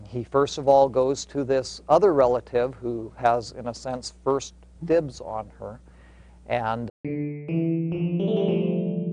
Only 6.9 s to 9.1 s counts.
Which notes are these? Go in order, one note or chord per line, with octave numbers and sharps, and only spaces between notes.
D3
E3
F3
G3
A3
G3
F3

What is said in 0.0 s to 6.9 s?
he first of all goes to this other relative who has, in a sense, first dibs on her, and